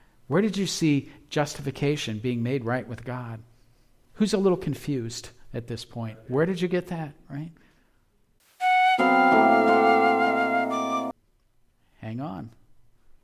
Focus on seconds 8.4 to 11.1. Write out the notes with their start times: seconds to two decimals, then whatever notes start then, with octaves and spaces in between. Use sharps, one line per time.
8.61 F#5
8.98 F#3 B3 C4 F5
9.31 A2 A#3 G4
9.67 C5 D5 F#5
10.26 D#5
10.70 D6